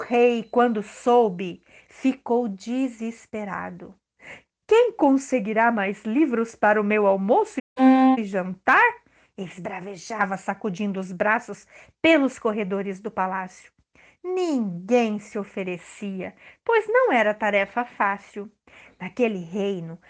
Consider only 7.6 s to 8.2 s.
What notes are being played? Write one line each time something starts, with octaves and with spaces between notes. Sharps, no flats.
C4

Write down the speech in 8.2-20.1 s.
e jantar? Esbravejava, sacudindo os braços pelos corredores do palácio. Ninguém se oferecia, pois não era tarefa fácil. Naquele reino,